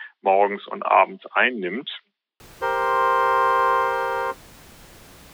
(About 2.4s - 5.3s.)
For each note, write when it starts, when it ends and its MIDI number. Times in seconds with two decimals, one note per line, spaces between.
2.61 4.30 67
2.61 4.30 70
2.61 4.30 72
2.61 4.30 84